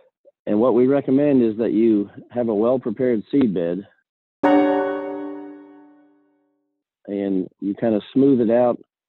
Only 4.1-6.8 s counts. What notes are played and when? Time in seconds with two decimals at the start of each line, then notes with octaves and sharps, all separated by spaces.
4.43 D4 G4 C#5 F#5 A#5 C#6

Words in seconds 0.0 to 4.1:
and what we recommend is that you have a well prepared seed bed